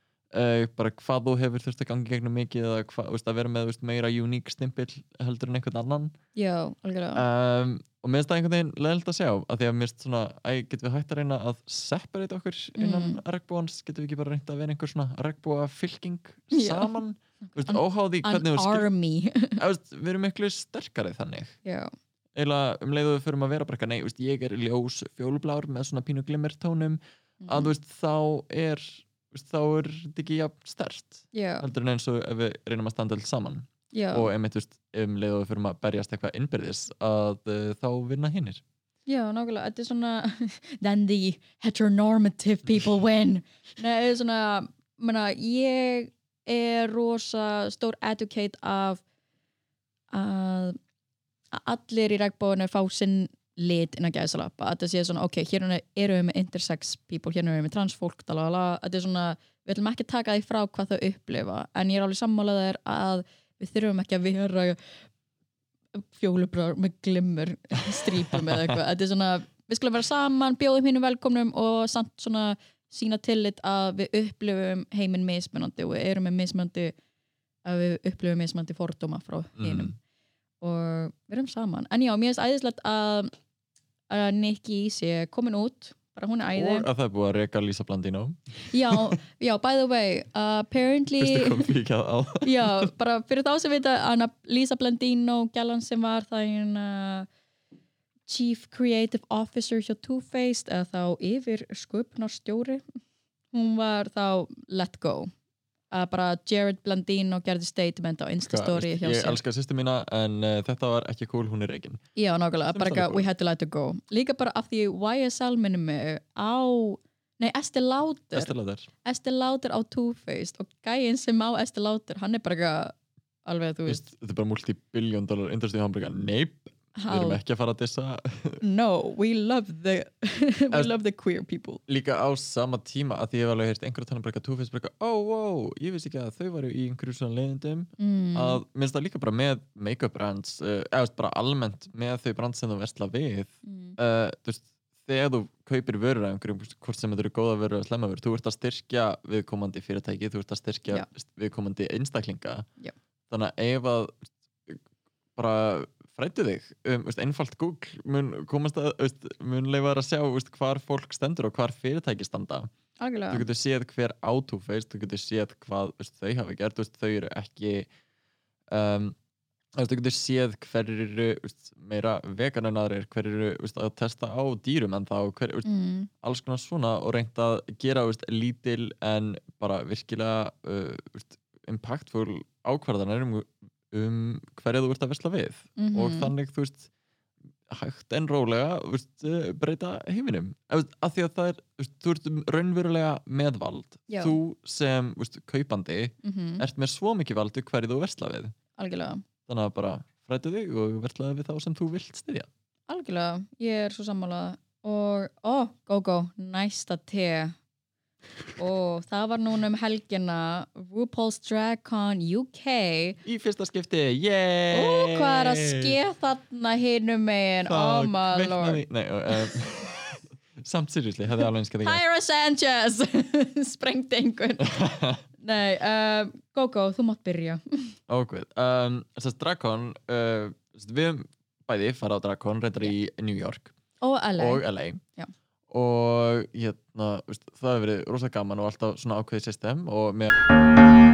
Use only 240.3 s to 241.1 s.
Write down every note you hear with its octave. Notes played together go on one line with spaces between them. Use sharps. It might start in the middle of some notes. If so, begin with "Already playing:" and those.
Already playing: F6 G#6
D#2
D#2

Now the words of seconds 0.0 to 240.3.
uh, bara hvað þú hefur þurft að gangi gegnum mikið eða hvað, þú veist, að vera með veist, meira uník stimpil heldur en einhvern annan. Já, um, og mér finnst það einhvern veginn leðilt að sjá af því að mér finnst svona, æ, getum við hægt að reyna að separate okkur innan Mm. regnbúans getum við ekki bara reynt að vera einhver svona regnbúa fylking saman? Veist, An- óháði An hvernig við skil við erum miklu sterkari þannig. Já, eiginlega um leiðu við förum að vera bara eitthvað, nei, veist, ég er ljós fjólublár með svona pínu glimmertónum að þú veist, þá er veist, þá er þetta ekki jafn stert já, heldur en eins og ef við reynum að standa alls saman. Já. Og einmitt, veist, um leiðu við förum að berjast eitthvað innbyrðis að uh, þá vinna hinnir Já, nákvæmlega, þetta er svona then the heteronormative people win. Nei, þetta er svona menna, ég er rosa stór advocate af að að allir í regnbóðinu fá sinn lit innan gæðsalappa, að þetta sé svona ok, hér eru við með intersex people, hér eru við með transfólk talala, þetta er svona við ætlum ekki að taka því frá hvað þau upplifa en ég er alveg sammálaðir að við þurfum ekki að vera fjólubrar með glimmur strípum eða eitthvað, þetta er svona við skulum vera saman, bjóðum hinnum velkomnum og samt svona sína tillit að við upplifum heiminn mismunandi og við erum með mismunandi að við upplifum mismunandi fordóma frá hinnum Mm. og við erum saman. En já, mér finnst æðislegt að, að Nikki sé komin út. Bara hún er æði og að það er búið að reka Lisa Blandino. Já, já, by the way uh, apparently Já, bara fyrir þá sem vita Anna Lisa Blandino, gælan sem var það hérna Chief Creative Officer hjá Too Faced eða þá yfir sköpunarstjóri hún var þá let go að bara Jared Blandino gerði statement á Instastory hjá ég sér. elska sýstu mína en uh, þetta var ekki cool, hún er reikin Já, nákvæmlega, bara eitthvað, alveg we had to let it go. Líka bara af því YSL minnum mig á Nei, Estee Lauder. Estee Lauder. Estee Lauder á Too Faced og gæinn sem á Estee Lauder, hann er bara eitthvað alveg, þú veist, þetta er bara multi-billion dollar industry hamburger neip, við erum ekki að fara að dissa no, we love the we love the queer people líka á sama tíma að því ég hef alveg heyrt two-face bara eitthvað, oh wow, ég vissi ekki að þau varu í einhverju svona leiðindum mm. að minnst það líka bara með make-up brands uh, eða veist, bara almennt með þau brands sem þú versla við Mm. uh, þú veist, þegar þú kaupir vörur af einhverjum, hvort sem þetta eru góða vörur eða slemma vörur, þú ert að styrkja viðkomandi fyrirtæki, þú ert að styrkja Já. viðkomandi einstaklinga Já. þannig að ef að bara frættu þig um, veist, einfalt Google mun komast að veist, mun leifa þér að sjá veist, hvar fólk stendur og hvar fyrirtæki standa þú algjörlega, getur séð hver átúfeist þú getur séð hvað þau hafa gert þau eru ekki um, þú getur séð hver eru meira vegan en aðrir hver eru að testa á dýrum en þá hver, mm. alls konar svona og reynt að gera lítil en bara virkilega uh, impactful ákvarðanir um, um hverja þú ert að versla við. Mhm. og þannig þú veist hægt en rólega veist, uh, breyta heiminum. Af því að það er, veist, þú ert raunverulega meðvald. Já. þú sem veist, kaupandi Mm ert með svo mikið valdu hverju þú versla við. Algjörlega. Þannig að bara frættu þig og verslaði við þá sem þú vilt styðja. Algjörlega, ég er svo sammálað og, ó, go go. Næsta te og það var núna um helgina. RuPaul's Drag Con UK í fyrsta skipti, yeah Ó, hvað er að skeið þarna hinum megin, oh my lord. Nei, um, samt seriously, hefði alveg einskað ekki Tyra Sanchez! Sprengdi einhvern. Nei, um, Gogo, þú mátt byrja. Ógvið, um, þess að Drakon uh, við bæði fara á Drakon reyndar í New York. Og LA og LA. Og hérna, veist, það hefur verið rosa gaman og alltaf svona ákveðið system og með